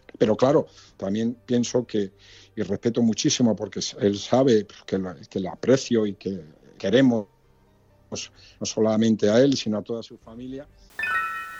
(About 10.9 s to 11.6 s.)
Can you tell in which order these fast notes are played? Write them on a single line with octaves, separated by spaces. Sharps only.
A6 D#7 F#6 E6 A#6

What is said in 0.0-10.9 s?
Pero claro, también pienso que, y respeto muchísimo, porque él sabe que, que le aprecio y que queremos no solamente a él, sino a toda su familia,